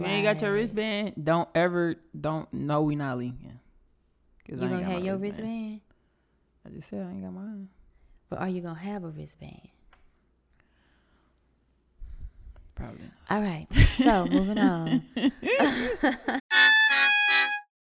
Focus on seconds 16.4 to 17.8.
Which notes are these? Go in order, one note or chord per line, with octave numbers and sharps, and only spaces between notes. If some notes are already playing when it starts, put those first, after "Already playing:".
C4 D#4 F#4 A5
A#3 C#4 F#4 G#5
C4 E4 G4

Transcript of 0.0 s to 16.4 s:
if you ain't got your wristband, don't ever don't no we not. Cause You I ain't gonna got have your wristband? I just said I ain't got mine. But are you gonna have a wristband? Probably. not. All right. So moving on.